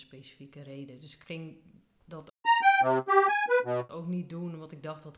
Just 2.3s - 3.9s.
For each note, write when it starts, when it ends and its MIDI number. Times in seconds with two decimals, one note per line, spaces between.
2.46 2.60 82
2.62 2.81 79
2.81 2.99 48
3.08 3.27 67
3.28 3.45 80
3.49 3.59 71
3.64 3.80 47